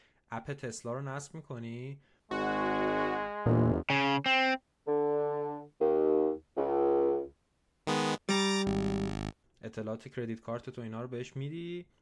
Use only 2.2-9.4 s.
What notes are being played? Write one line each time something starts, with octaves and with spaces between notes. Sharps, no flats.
G#1 G#3 F#4
G1 E2 A#2
C#3
C4
D3
D#2
C#2
D#3 G#3 B3
G3 A#5 D6 A6
G#1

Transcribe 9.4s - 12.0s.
اطلاعات credit card تو اینا رو بهش میدی